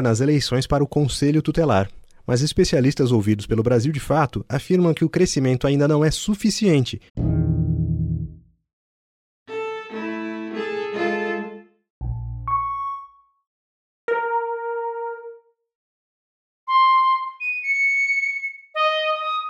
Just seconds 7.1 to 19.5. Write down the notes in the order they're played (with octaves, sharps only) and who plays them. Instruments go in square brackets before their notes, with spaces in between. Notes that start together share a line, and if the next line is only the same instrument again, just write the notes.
[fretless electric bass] A#1 E2 D#3
[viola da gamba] A4
A3 E4
G#4 A4
G#3 F4 A4
[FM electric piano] A#1
C#6
[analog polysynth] A#4
[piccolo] C6
D#7
C#7
D#5
D#6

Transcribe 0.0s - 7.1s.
nas eleições para o Conselho Tutelar. Mas especialistas ouvidos pelo Brasil de Fato afirmam que o crescimento ainda não é suficiente